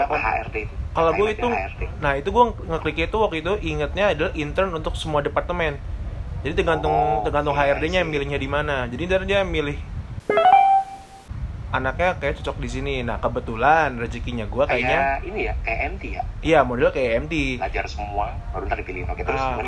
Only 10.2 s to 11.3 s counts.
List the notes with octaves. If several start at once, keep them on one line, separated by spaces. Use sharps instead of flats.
G#4
E5
F#5
G5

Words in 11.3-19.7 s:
anaknya kayak cocok di sini. Nah kebetulan rezekinya gue kayaknya, kayak ini ya kayak MT ya iya model kayak MD. belajar semua baru ntar dipilih oke terus Ah, gimana?